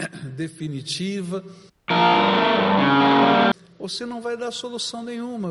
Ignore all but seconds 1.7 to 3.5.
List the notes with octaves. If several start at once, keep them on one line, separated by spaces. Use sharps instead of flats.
F3 A#4
G2
A3
G2
C#3
A#3
G3